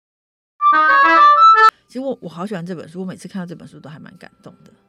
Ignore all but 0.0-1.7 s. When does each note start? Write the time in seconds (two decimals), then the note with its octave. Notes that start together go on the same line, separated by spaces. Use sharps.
0.61 D6
0.73 D#4
0.89 C#5
1.04 E4
1.16 D5
1.37 E6
1.55 A4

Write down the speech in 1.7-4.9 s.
其实我我好喜欢这本书，我每次看到这本书都还蛮感动的。